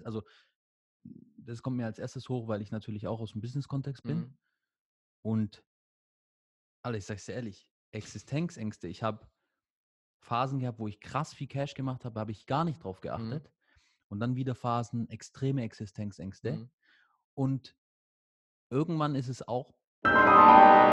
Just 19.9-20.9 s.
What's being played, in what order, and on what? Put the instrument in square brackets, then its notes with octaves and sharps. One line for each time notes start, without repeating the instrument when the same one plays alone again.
[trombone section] B1 B2 G3 D#4 [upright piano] E6 G6
[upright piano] C6 E6
B5 D#6
A5 C6
G5 B5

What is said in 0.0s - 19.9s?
Also das kommt mir als erstes hoch, weil ich natürlich auch aus dem Business-Kontext bin. Mhm. Und Alter, ich sag's dir ehrlich, Existenzängste. Ich habe Phasen gehabt, wo ich krass viel Cash gemacht habe, habe ich gar nicht drauf geachtet. Und dann wieder Phasen, extreme Existenzängste. Mhm. Und irgendwann ist es auch